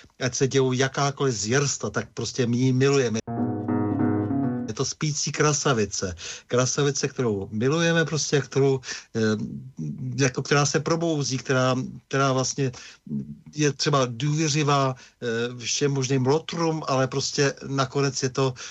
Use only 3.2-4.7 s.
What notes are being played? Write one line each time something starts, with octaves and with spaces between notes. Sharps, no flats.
A#2
G#2 B2
G#2 B2
C#3
G#2 B2
C#3
B2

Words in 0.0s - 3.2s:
ať se dějou jakákoliv zjersta, tak prostě my ji milujeme.